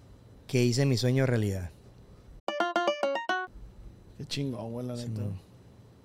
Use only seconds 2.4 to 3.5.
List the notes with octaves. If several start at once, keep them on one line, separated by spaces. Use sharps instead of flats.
D5
F4
F4
D5
C#4
A#5
F#4